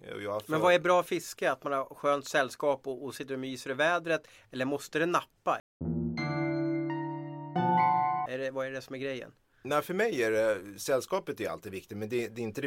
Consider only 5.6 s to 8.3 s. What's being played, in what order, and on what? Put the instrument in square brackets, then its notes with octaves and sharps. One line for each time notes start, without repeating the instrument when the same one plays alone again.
[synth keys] E2 A#2
[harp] D3 D4 E4 [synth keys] C7
[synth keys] A#5
[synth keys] B2 F3 [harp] F#5 A5
[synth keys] B5 [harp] C6 C#7